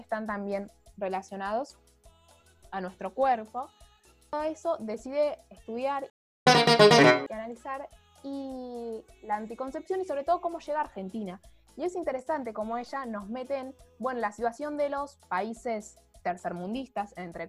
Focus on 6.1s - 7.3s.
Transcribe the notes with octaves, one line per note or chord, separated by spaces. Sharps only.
B3
A#3
A#3
G#3
A#3
C#3
B2